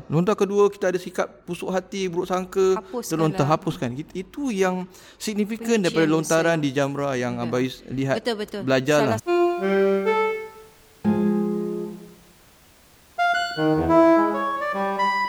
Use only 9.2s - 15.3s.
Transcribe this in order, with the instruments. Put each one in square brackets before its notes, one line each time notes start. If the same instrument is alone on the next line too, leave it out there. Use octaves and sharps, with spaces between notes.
[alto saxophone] F4
G3
A4
[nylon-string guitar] F3 G#3 G#4 G#5
[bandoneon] F5
F#6
D#3
E2
E4
G#3
C#5
D5
G3
B5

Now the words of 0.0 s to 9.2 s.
Lontar kedua kita ada sikap busuk hati, buruk sangka, kita lontar hapuskan. It- Itu yang signifikan daripada lontaran di Jamrah yang Abais lihat Betul betul. belajar Salah lah.